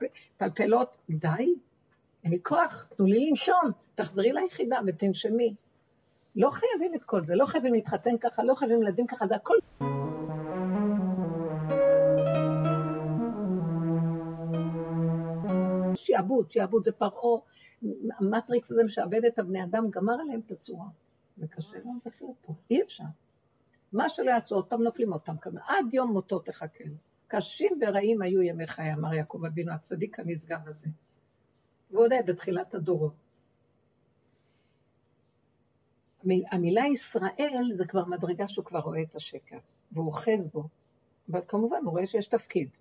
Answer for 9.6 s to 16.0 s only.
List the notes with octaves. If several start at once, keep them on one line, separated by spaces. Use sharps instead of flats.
C#3 B3 B4
D#3
D#3
F#3
G#3
F#3
F#3
E3
D#3
C#4 C#5
D#5
E5
D#4 D#5
E4 E5
A#3
G#3
F#3
E3
D#4 D#5
G#3
F#3 C#4 C#5